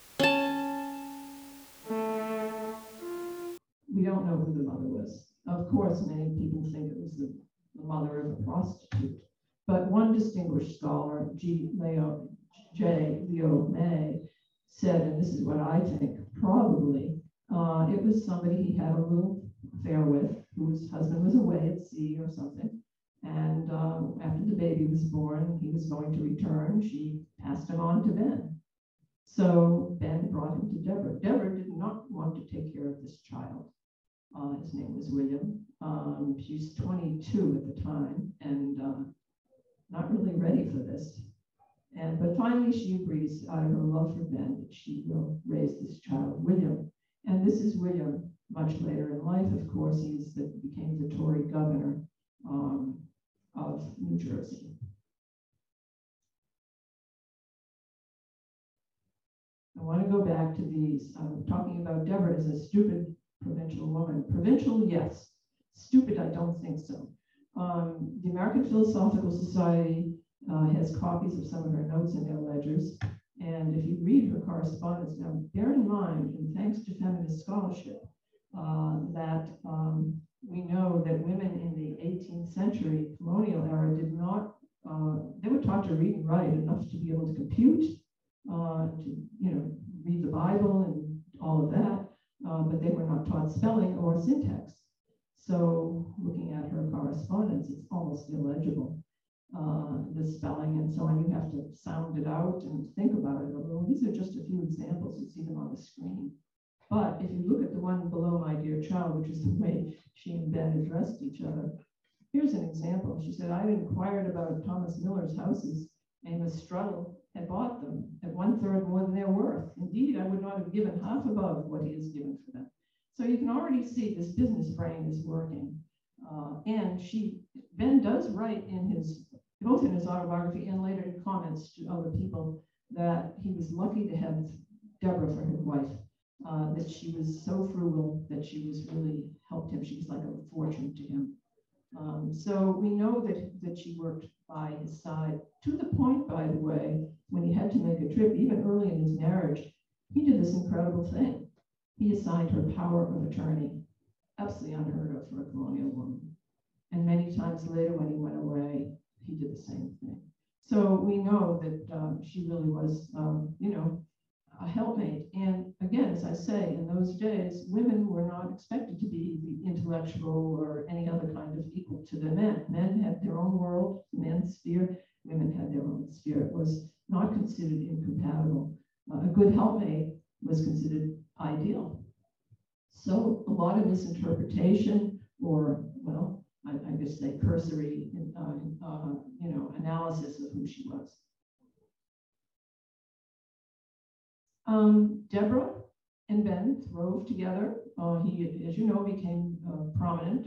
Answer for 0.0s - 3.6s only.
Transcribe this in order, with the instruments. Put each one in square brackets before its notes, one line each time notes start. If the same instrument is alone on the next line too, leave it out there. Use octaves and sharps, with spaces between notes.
[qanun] C#4 A5
[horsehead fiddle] A3 A4
F4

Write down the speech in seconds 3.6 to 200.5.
We don't know who the mother was. Of course, many people think it was the, the mother of a prostitute. But one distinguished scholar, G. Leo, J. Leo May, said, and this is what I think, probably uh, it was somebody he had a little affair with, whose husband was away at sea or something. And um, after the baby was born, he was going to return. She passed him on to Ben. So Ben brought him to Deborah. Deborah did not want to take care of this child. Uh, his name was William. Um, she's 22 at the time and uh, not really ready for this. And but finally, she agrees out of her love for Ben that she will raise this child, William. And this is William much later in life, of course, he's the, became the Tory governor um, of New Jersey. I want to go back to these. I'm talking about Deborah as a stupid provincial woman. Provincial, yes. Stupid, I don't think so. Um, the American Philosophical Society uh, has copies of some of her notes in their ledgers. And if you read her correspondence, now bear in mind, and thanks to feminist scholarship uh, that um, we know that women in the 18th century colonial era did not, uh, they were taught to read and write enough to be able to compute, uh, to, you know, read the Bible and all of that, uh, but they were not taught spelling or syntax. So looking at her correspondence, it's almost illegible. Uh, the spelling and so on, you have to sound it out and think about it a little. These are just a few examples. You see them on the screen. But if you look at the one below my dear child, which is the way she and Ben addressed each other, here's an example. She said, I inquired about Thomas Miller's houses. Amos Strettell had bought them at one third more than their worth. Indeed, I would not have given half above what he has given for them. So you can already see this business brain is working. Uh, and she, Ben does write in his, both in his autobiography and later in comments to other people, that he was lucky to have Deborah for his wife, uh, that she was so frugal that she was really helped him. She was like a fortune to him. Um, so we know that, that she worked by his side to the point, by the way, when he had to make a trip, even early in his marriage, he did this incredible thing. He assigned her power of attorney, absolutely unheard of for a colonial woman. And many times later, when he went away, he did the same thing. So we know that um, she really was, um, you know, a helpmate. And again, as I say, in those days, women were not expected to be the intellectual or any other kind of equal to the men. Men had their own world, men's sphere, women had their own sphere. It was not considered incompatible. Uh, a good helpmate was considered ideal. So a lot of misinterpretation or, well, I, I guess say cursory, uh, uh, you know, analysis of who she was. Um, Deborah and Ben throve together. Uh, he, as you know, became uh, prominent.